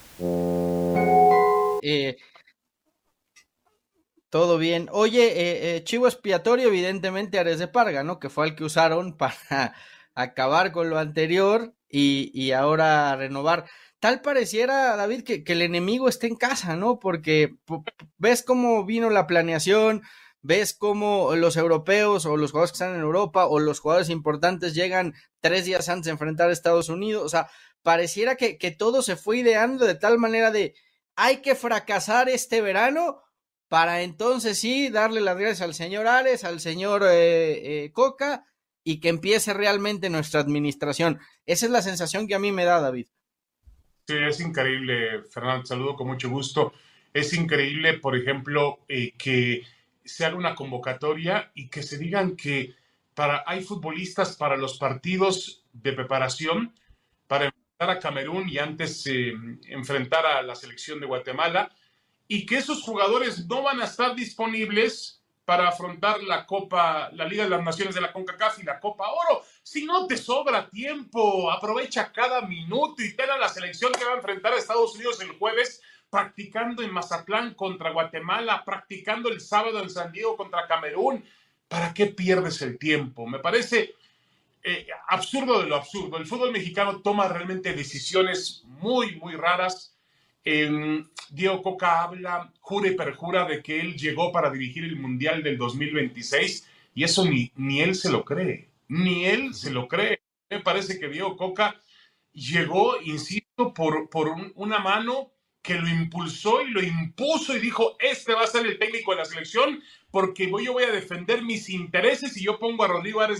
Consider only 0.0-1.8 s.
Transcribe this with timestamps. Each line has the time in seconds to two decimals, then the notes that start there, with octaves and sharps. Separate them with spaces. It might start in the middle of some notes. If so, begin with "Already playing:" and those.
0.21 F2
0.95 G#3 F#5 C#7
1.31 B4 C6